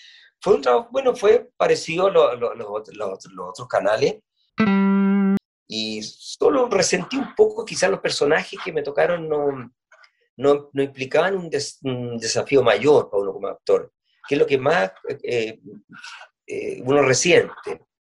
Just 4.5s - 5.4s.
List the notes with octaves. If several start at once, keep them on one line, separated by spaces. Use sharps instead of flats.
A3
G3